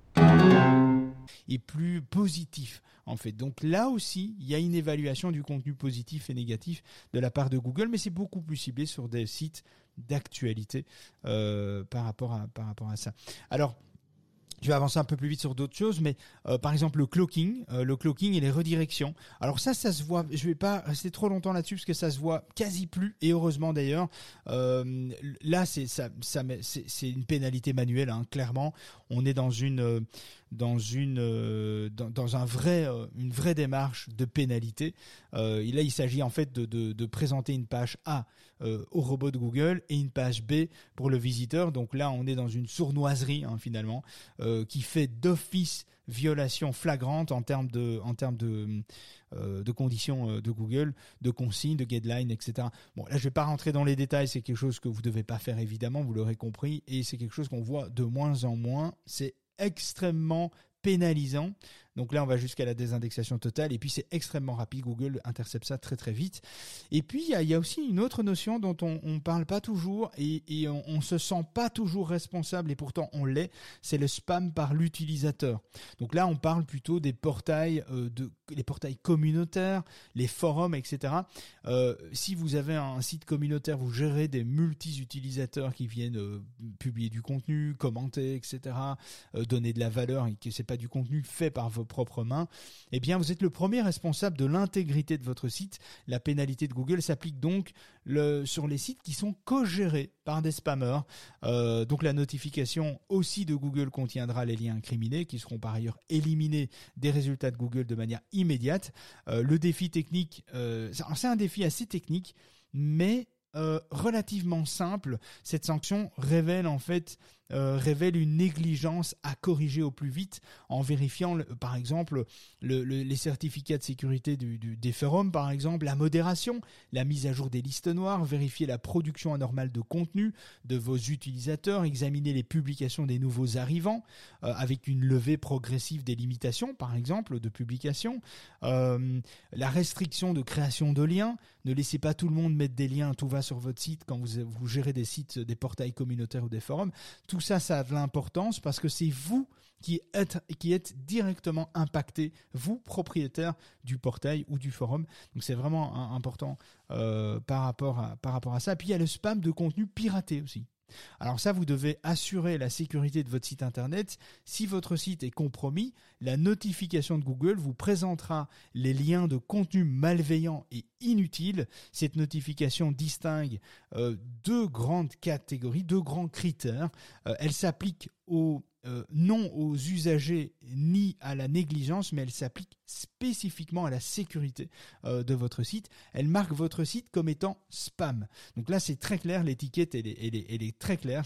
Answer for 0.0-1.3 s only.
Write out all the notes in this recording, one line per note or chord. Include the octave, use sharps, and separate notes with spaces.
E2
E2
F#3
C3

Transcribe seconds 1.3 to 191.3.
et plus positifs. En fait, donc là aussi, il y a une évaluation du contenu positif et négatif de la part de Google, mais c'est beaucoup plus ciblé sur des sites d'actualité euh, par rapport à par rapport à ça. Alors je vais avancer un peu plus vite sur d'autres choses, mais euh, par exemple le cloaking, euh, le cloaking et les redirections. Alors ça, ça se voit. Je vais pas rester trop longtemps là-dessus parce que ça se voit quasi plus et heureusement d'ailleurs. Euh, là, c'est ça, ça c'est une pénalité manuelle, hein, clairement. On est dans une euh, dans une euh, dans, dans, un vrai une vraie démarche de pénalité. Euh, là, il s'agit en fait de, de, de, présenter une page A au robot de Google et une page B pour le visiteur. Donc là, on est dans une sournoiserie hein, finalement. Euh, qui fait d'office violation flagrante en termes de en termes de euh, de conditions euh, de Google, de consignes, de guidelines, etc. Bon, là je vais pas rentrer dans les détails, c'est quelque chose que vous devez pas faire évidemment, vous l'aurez compris, et c'est quelque chose qu'on voit de moins en moins. C'est extrêmement pénalisant. Donc là, on va jusqu'à la désindexation totale. Et puis, c'est extrêmement rapide. Google intercepte ça très très vite. Et puis, il y a, aussi une autre notion dont on, on parle pas toujours et, et on, on, se sent pas toujours responsable. Et pourtant, on l'est. C'est le spam par l'utilisateur. Donc là, on parle plutôt des portails euh, de les portails communautaires, les forums, etc. Euh, si vous avez un site communautaire, vous gérez des multi-utilisateurs qui viennent euh, publier du contenu, commenter, etc., euh, donner de la valeur et que c'est pas du contenu fait par vos propres mains, eh bien vous êtes le premier responsable de l'intégrité de votre site. La pénalité de Google s'applique donc le, sur les sites qui sont co-gérés par des spammers. Euh, donc la notification aussi de Google contiendra les liens incriminés qui seront par ailleurs éliminés des résultats de Google de manière immédiate. Euh, le défi technique, euh, c'est un défi assez technique, mais euh, relativement simple. Cette sanction révèle en fait euh, révèle une négligence à corriger au plus vite en vérifiant, par exemple, le, les certificats de sécurité du, du, des forums, par exemple, la modération, la mise à jour des listes noires, vérifier la production anormale de contenu de vos utilisateurs, examiner les publications des nouveaux arrivants euh, avec une levée progressive des limitations, par exemple, de publication, euh, la restriction de création de liens, ne laissez pas tout le monde mettre des liens, tout va sur votre site quand vous, gérez des sites, des portails communautaires ou des forums. Tout tout ça, ça a de l'importance parce que c'est vous qui êtes, qui êtes directement impacté, vous, propriétaire du portail ou du forum. Donc c'est vraiment important euh, par, rapport à, par rapport à ça. Et puis il y a le spam de contenu piraté aussi. Alors ça, vous devez assurer la sécurité de votre site internet. Si votre site est compromis, la notification de Google vous présentera les liens de contenu malveillant et inutile. Cette notification distingue euh, deux grandes catégories, deux grands critères. Euh, elle s'applique aux euh, non aux usagers ni à la négligence, mais elle s'applique spécifiquement à la sécurité euh, de votre site. Elle marque votre site comme étant spam. Donc là, c'est très clair, l'étiquette, elle est, très claire.